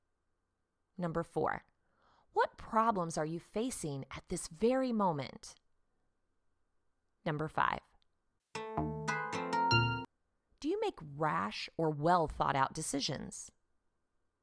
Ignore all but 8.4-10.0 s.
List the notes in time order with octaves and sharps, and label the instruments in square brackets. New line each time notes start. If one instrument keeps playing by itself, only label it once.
[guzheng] A3
[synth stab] D#2
[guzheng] G#4 B4 C5
F3 A3 C4
A#4
[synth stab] D2 A#2 F6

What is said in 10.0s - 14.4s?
do you make rash or well thought out decisions?